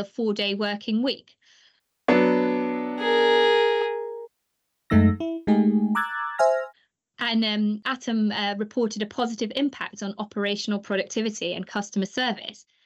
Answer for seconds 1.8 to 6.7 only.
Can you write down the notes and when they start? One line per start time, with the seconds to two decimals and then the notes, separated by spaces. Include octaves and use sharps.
2.08 F#3 B3 D4
3.00 G#4 A#4
4.90 F#2 G#3 A3 D#4 E6 A#6
5.20 E4
5.47 G#3 A3 D#4 G4 G#4
5.95 A#5 D6 E6 F#6 G#6 A6
6.38 C5 E5 G#5 F6 A#6